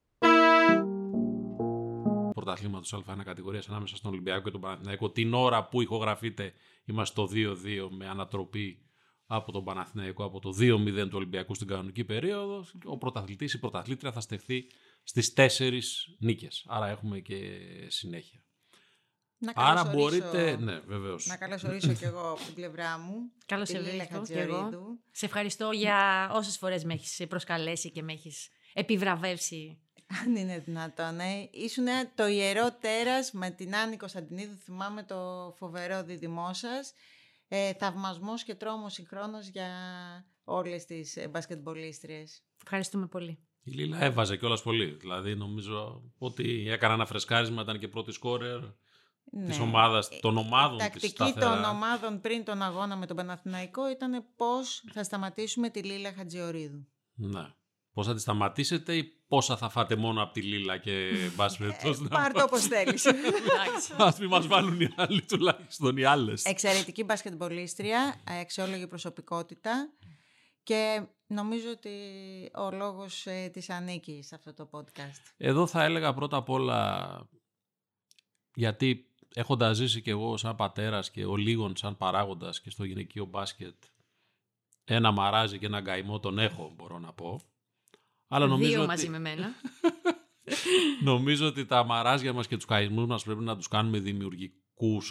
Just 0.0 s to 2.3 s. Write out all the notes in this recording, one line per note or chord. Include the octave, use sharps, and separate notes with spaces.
A#3 E4
G3
A#1
A#2
G#3